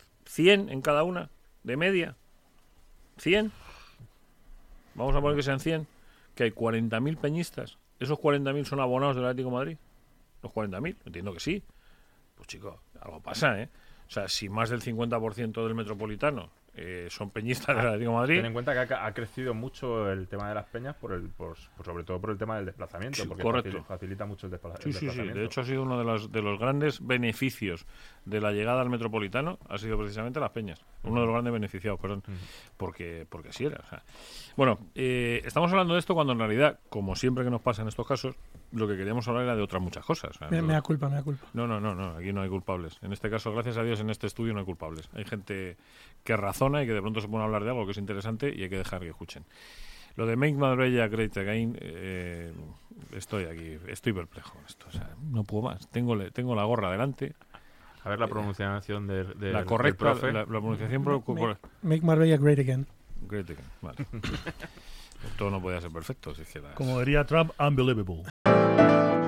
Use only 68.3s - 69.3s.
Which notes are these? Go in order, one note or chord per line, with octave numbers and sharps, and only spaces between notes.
A2 E3 G3 C4 D5
A2 E3 B3 D4 E5
D5
E3 B3